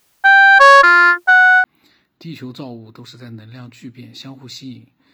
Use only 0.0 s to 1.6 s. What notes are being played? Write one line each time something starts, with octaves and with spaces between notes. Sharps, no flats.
G5
C#5
F4
F#5